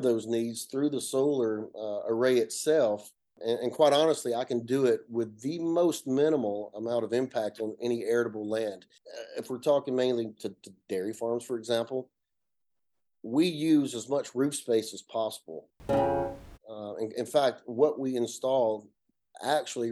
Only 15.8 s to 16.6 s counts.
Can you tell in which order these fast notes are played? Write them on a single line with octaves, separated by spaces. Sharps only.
C#3 G#2 F2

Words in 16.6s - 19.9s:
Uh, in, in, fact, what we install actually